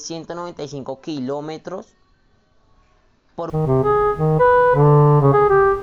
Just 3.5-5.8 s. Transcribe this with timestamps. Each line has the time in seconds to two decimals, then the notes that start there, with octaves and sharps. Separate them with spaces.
3.53 D#3
3.66 C3
3.84 G#4
4.17 D#3
4.40 B4
4.76 D3
5.21 C#3
5.33 G#4
5.50 G4